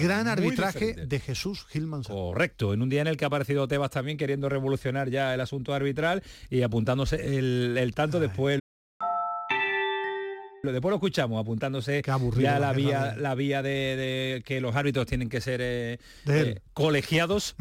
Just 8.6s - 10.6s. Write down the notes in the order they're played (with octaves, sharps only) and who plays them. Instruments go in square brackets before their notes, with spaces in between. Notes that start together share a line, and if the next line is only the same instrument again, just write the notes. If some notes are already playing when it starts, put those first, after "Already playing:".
[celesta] F5 A5 E6
[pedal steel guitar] G4 A5 [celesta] D7
[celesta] A#6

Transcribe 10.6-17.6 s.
después lo escuchamos, apuntándose ya la vía, la vía de, que los árbitros tienen que ser eh, eh, colegiados